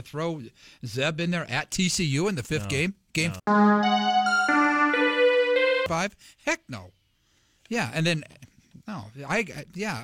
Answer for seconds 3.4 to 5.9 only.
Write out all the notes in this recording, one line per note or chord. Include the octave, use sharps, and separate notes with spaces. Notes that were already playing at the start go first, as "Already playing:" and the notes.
G#3
F#5
F6
D4
B4
C5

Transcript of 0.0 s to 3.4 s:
throw Zeb in there at TCU in the fifth No, game, game no.